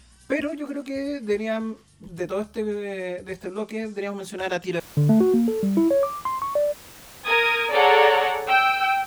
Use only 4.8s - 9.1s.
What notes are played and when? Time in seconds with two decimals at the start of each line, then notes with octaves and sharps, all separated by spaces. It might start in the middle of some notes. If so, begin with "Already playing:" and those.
4.97 D3
5.09 A3
5.20 F#4
5.34 A#3
5.48 A4
5.63 G3
5.77 E4
5.91 C#5
6.03 D6
6.25 C6
6.42 C#6
6.55 D5
7.23 A#4 D#6 G#6
7.72 G#4 A4 C#5 D5 F#5 A#5
8.47 G5 E6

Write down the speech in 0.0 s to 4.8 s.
pero yo creo que deberían, de todo este, de este bloque, deberíamos mencionar a Tiro